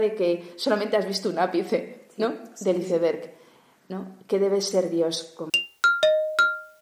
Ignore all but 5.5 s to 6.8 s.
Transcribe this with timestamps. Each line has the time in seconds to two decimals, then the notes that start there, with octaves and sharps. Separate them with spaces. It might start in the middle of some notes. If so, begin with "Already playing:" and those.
5.54 F7
5.84 F6
6.03 D#5
6.39 F6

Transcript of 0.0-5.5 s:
de que solamente has visto un ápice, ¿no? Del iceberg, ¿no? ¿Qué debe ser Dios